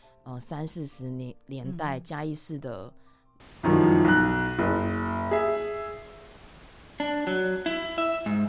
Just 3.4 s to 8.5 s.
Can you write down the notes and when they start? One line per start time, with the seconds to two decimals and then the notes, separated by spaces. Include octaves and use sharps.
3.63 C2 F#2 D#3 F3
4.04 B1 F#6
4.59 F#1
5.31 G#4 E5
7.00 D4
7.27 F#3
7.66 E4
7.98 E5
8.26 G#2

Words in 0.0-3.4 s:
呃三四十年年代嘉义市的。